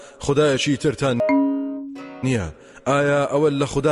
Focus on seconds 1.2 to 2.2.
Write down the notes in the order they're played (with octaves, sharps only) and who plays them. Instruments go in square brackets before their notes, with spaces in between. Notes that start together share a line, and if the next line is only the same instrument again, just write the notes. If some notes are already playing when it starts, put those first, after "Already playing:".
Already playing: [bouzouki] D#3 G#3 D#4
[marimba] C#4
[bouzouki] D#3 F#3 B3 F#4